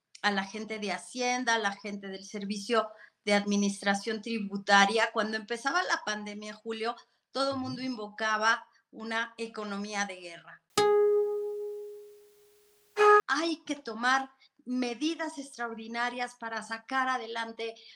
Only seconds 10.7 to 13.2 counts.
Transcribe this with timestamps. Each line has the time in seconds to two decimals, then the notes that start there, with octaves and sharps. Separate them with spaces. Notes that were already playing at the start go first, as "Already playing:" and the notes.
10.77 G#4
12.97 G#4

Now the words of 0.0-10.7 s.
a la gente de Hacienda, a la gente del Servicio de Administración Tributaria, cuando empezaba la pandemia, Julio, todo el mundo invocaba una economía de guerra.